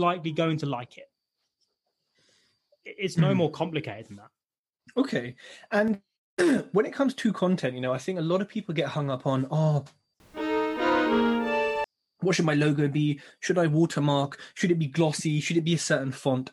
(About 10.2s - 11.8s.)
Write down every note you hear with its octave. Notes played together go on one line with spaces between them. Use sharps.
D#4 A4
B3 D#4 F4 B4 C5
A#3 G#4 A#4
A4 D5 A5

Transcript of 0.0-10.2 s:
likely going to like it it's no hmm. more complicated than that okay and when it comes to content, you know, I think a lot of people get hung up on, oh,